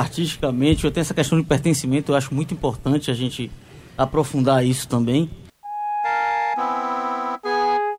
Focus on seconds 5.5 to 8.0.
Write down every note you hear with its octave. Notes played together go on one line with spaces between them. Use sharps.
G#5
A#4 F5 A5
B3 C4 E4
B3 G#4 G#5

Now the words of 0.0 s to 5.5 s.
artisticamente. Eu tenho essa questão de pertencimento, eu acho muito importante a gente aprofundar isso também.